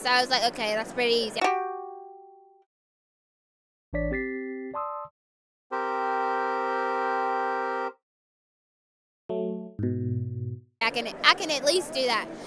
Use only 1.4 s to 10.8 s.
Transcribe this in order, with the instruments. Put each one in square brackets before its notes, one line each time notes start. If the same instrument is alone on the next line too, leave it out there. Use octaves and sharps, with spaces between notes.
[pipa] F#4 G4
[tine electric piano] A1 E3 D4 C#5 D5 B6
C4 G4 A6 B6 C7
D5 A5 C6 D#6 E6
[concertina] C4 G4 A#4 C5
[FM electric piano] F#3 A3
G#2 B2